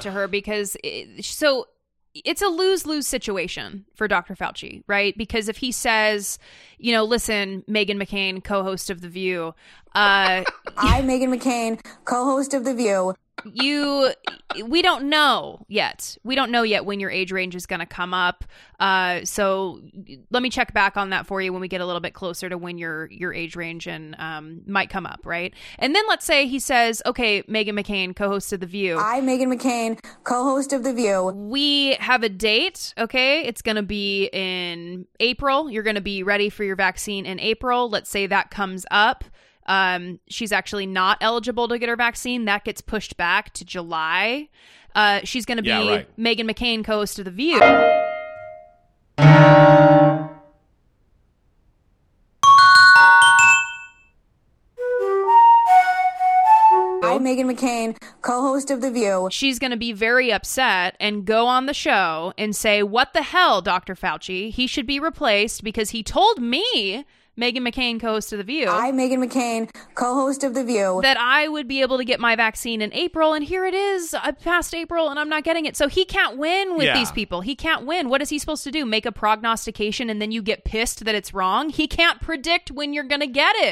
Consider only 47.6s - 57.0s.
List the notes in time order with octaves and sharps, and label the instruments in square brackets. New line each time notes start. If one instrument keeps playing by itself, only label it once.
[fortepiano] D#5 F5
[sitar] D3 D#3
[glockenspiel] C#6
F#6
F#6
A#5
G7
E7
[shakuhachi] B4
G4
A#5
F#5
F#5
A5
F#4